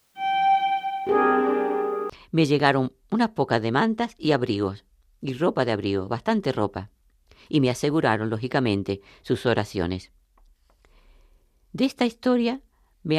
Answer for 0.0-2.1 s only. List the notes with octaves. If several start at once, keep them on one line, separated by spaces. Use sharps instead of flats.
G5
C4 D4 G4 G#4 A#4